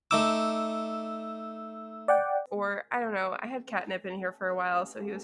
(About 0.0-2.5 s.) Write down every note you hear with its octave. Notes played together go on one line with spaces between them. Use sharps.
A3 D#4 D6 E6
D5 F#5 G5